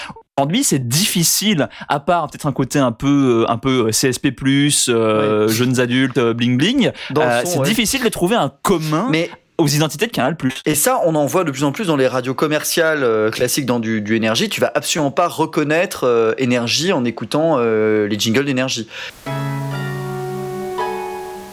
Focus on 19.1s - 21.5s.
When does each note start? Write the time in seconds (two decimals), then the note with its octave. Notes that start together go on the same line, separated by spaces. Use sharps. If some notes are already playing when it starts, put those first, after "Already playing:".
19.26 C#3 A3 E5 G#5
19.71 G3 F#4 D5 F5 A#5
20.78 A4 D#5 G#5 B5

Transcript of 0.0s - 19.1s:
Aujourd'hui, c'est difficile, à part peut-être un côté un peu, un peu CSP+, euh, jeunes adultes, bling bling. C'est ouais. difficile de trouver un commun Mais aux identités de Canal+. Et ça, on en voit de plus en plus dans les radios commerciales euh, classiques dans du, du énergie. Tu vas absolument pas reconnaître euh, énergie en écoutant euh, les jingles d'énergie.